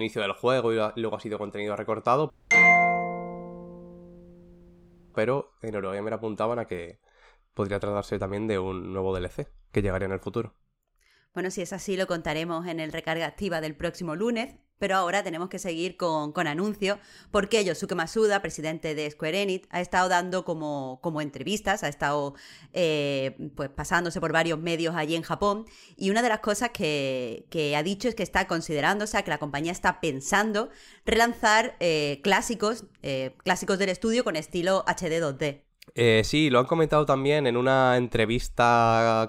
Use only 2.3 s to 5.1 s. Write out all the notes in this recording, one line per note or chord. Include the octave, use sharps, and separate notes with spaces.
F3 A3 A#3 C7